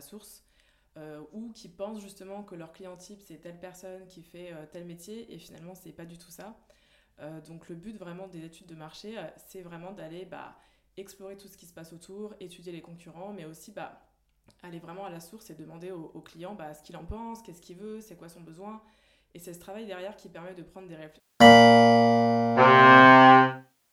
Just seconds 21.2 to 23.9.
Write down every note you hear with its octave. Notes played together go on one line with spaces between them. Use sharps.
A#2 B5
C3